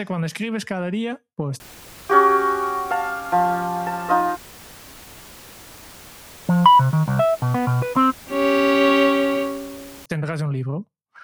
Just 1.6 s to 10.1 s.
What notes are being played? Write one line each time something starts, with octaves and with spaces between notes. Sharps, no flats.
C#4 F#4 G4
F5 A5
F3
A5
D#4 F4 D#5
F3
B5
C3
D#3
C2
E5
B2
B3
B2
B4
C4
C#4 G4 C#5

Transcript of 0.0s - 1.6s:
cuando escribes cada día? Pues